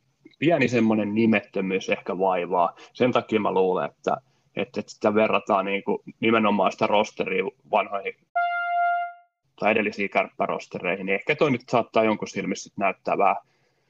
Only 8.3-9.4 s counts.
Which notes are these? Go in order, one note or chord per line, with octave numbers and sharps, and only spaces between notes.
F5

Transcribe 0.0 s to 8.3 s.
pieni semmoinen nimettömyys ehkä vaivaa. Sen takia mä luulen, että, että sitä verrataan niin kuin nimenomaan sitä rosteria vanhoihin